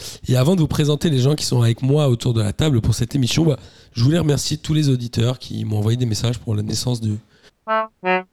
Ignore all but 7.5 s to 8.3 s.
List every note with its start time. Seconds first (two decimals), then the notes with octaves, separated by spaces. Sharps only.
7.68 A3
8.05 F#3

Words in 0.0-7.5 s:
Et avant de vous présenter les gens qui sont avec moi autour de la table pour cette émission, bah, je voulais remercier tous les auditeurs qui m'ont envoyé des messages pour la naissance de,